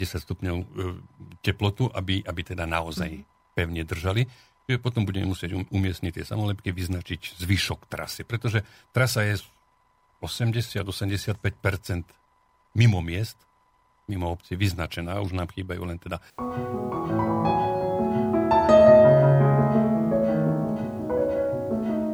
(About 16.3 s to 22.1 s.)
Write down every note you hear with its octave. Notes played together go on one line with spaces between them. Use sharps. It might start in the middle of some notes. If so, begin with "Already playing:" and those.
B3 C#6
B2
G#3
E3 C#6
A2
B5
E3
F#3 G#5
C#4
F#3
A3
B2
E4
E4 A5
A3 D#5
B2 D#5
C#3
C#3
G#3
A3
A3
E3
A3 C#5
D#3
A3
G#3
B2
D#4
B4
C#4 C#5
C#4
B2
A3
D#4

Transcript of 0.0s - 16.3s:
10 stupňov e, teplotu, aby, aby teda naozaj pevne držali, že potom budeme musieť um, umiestniť tie samolepky, vyznačiť zvyšok trasy, pretože trasa je 80-85% mimo miest, mimo obci vyznačená, už nám chýbajú len teda